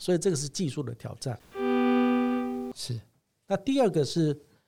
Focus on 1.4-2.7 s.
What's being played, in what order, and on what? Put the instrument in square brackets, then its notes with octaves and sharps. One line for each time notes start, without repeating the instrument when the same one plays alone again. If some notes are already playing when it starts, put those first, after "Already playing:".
[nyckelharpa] B3 G4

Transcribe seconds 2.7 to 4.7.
是。那第二个是